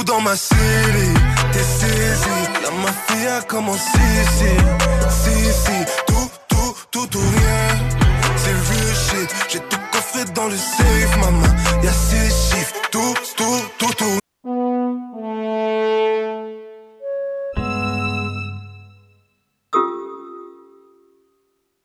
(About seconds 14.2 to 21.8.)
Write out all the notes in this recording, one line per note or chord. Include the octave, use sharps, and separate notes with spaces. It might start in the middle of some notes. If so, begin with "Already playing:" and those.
B3
A3
C#5
G2 C#3 G#3 B3 E6
C#4 F4 G4 A4 D#6 E6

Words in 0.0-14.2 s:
dans ma city. T'es saisi, la mafia commence ici. Si, si, tout, tout, tout ou rien. C'est real shit, j'ai tout coffré dans le safe, maman. Y'a six chiffres, tout, tout, tout ou